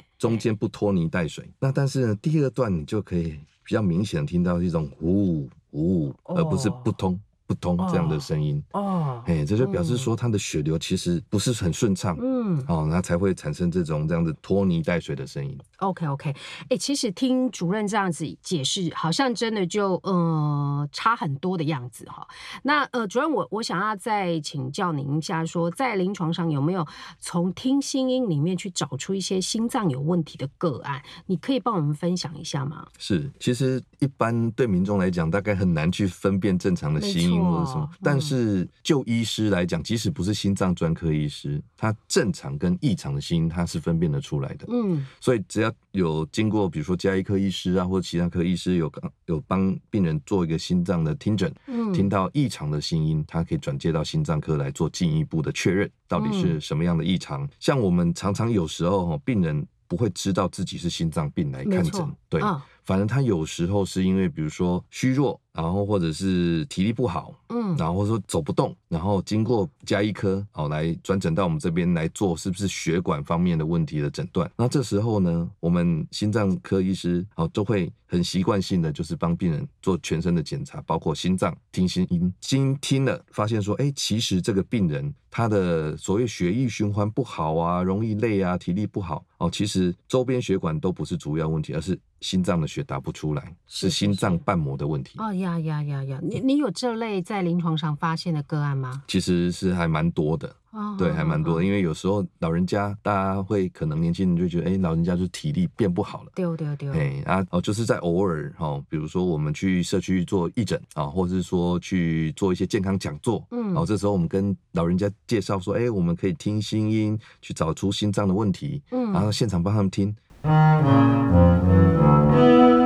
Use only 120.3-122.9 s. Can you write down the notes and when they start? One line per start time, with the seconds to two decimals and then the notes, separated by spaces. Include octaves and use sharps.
120.45 D#3
120.83 A#2 C#3
121.29 F2 F3
121.62 F#2 E3
121.96 D2
122.33 B3 E4